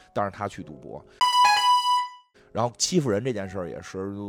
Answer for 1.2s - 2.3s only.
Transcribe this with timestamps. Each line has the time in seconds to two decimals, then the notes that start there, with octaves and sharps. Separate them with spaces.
1.21 B5
1.33 B5
1.45 G#5
1.57 B5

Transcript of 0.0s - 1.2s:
但是他去赌博，